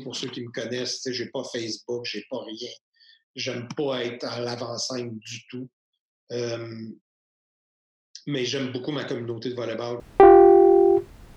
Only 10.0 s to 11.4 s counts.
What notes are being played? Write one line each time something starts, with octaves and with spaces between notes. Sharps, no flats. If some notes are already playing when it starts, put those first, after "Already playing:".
F4 G4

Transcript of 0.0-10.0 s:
pour ceux qui me connaissent, tu sais, j'ai pas Facebook, j'ai pas rien. J'aime pas être à l'avant-scène du tout. Euh, mais j'aime beaucoup ma communauté de volleyball,